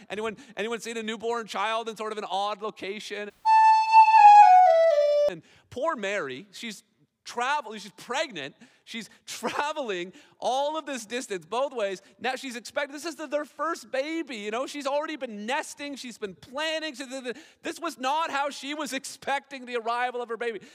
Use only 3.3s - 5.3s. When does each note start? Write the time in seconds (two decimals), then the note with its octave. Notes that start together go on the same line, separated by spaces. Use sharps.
3.45 A5
4.17 G#5
4.42 F#5
4.66 E5
4.91 D5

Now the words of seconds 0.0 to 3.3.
Anyone, anyone seen a newborn child in sort of an odd location?